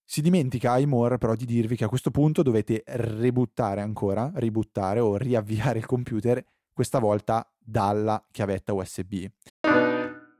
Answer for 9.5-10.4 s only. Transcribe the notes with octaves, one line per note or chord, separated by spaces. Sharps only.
B2 B3 D4 D#4